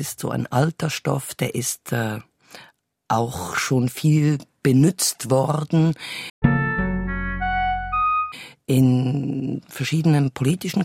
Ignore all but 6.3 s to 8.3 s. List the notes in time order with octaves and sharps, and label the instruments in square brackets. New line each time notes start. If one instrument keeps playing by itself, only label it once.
[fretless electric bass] C#3 F3 A#3 [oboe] A4
[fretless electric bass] F1 F#3
[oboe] C#4
F#5
D#6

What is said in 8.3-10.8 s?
in verschiedenen politischen